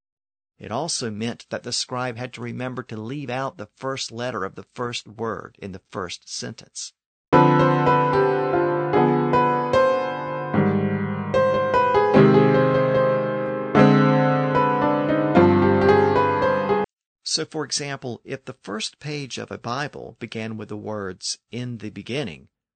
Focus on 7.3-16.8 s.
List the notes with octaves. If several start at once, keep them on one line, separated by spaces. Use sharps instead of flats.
D3 F3 C4 B4
C5
B4
G4
F4
D3 F3 B3 G#4
B4
C5
G#2 D#3 G3
C5
C5
B4
G#4
C3 D#3 G#3 C4 G4
G#4
C5
C5
C5
D3 G#3 C4
B4
D4
D#4
G2 F3 C4 F4
G4
G4
G#4
B4
C5
G#4